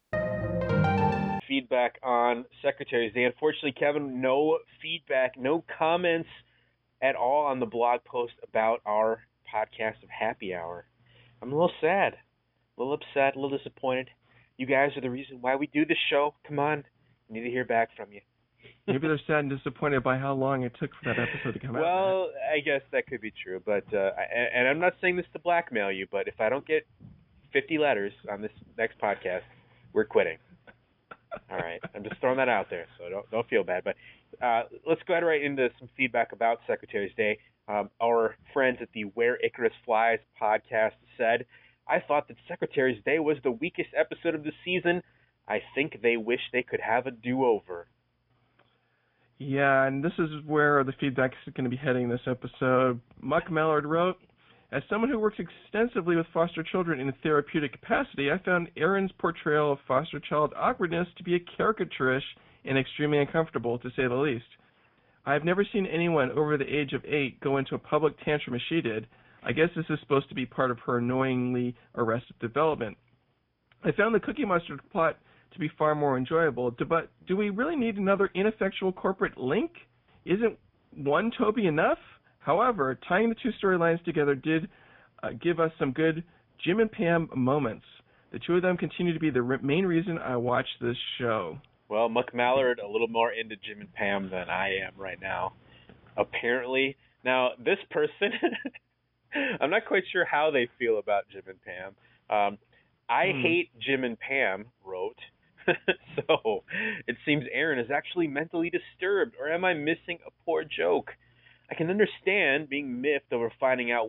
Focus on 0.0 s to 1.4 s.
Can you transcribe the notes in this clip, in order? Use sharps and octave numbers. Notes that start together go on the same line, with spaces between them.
C2 A#2 F3 D#5
A2 F3
C5
G2 D#3 G3 A#4
G5
D#2 D3 G3 A5
A5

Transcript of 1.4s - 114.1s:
feedback on Secretary's Day. Unfortunately, Kevin, no feedback, no comments at all on the blog post about our podcast of Happy Hour. I'm a little sad, a little upset, a little disappointed. You guys are the reason why we do this show. Come on, I need to hear back from you. maybe they're sad and disappointed by how long it took for that episode to come out. Well, I guess that could be true, but uh, and I'm not saying this to blackmail you, but if I don't get 50 letters on this next podcast, we're quitting. All right, I'm just throwing that out there, so don't don't feel bad. But uh, let's go ahead right into some feedback about Secretary's Day. Um, our friends at the Where Icarus Flies podcast said, "I thought that Secretary's Day was the weakest episode of the season. I think they wish they could have a do-over." Yeah, and this is where the feedback is going to be heading this episode. Muck Mallard wrote, As someone who works extensively with foster children in a therapeutic capacity, I found Erin's portrayal of foster child awkwardness to be a caricaturish and extremely uncomfortable, to say the least. I have never seen anyone over the age of eight go into a public tantrum as she did. I guess this is supposed to be part of her annoyingly arrested development. I found the Cookie Monster plot to be far more enjoyable. Do, but do we really need another ineffectual corporate link? Isn't one Toby enough? However, tying the two storylines together did uh, give us some good Jim and Pam moments. The two of them continue to be the re- main reason I watch this show. Well, Muck Mallard a little more into Jim and Pam than I am right now. Apparently, now this person, I'm not quite sure how they feel about Jim and Pam. Um, I Hmm. hate Jim and Pam wrote. so it seems Erin is actually mentally disturbed, or am I missing a poor joke? I can understand being miffed over finding out